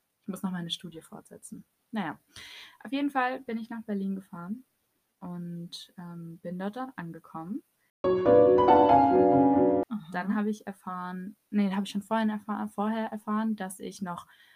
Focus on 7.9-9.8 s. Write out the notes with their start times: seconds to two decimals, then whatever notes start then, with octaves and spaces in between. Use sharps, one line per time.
8.04 F#3 C#5
8.25 B3 D4 F4 B4 D5
8.46 F#3
8.58 B5
8.68 B3 D4 F4 F#5 A5
8.89 C#3 F5 G#5
9.11 F#3 B3 D4
9.31 C#3
9.53 F#3 B3 D4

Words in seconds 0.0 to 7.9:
Ich muss noch meine Studie fortsetzen. Naja, auf jeden Fall bin ich nach Berlin gefahren und ähm, bin dort dann angekommen.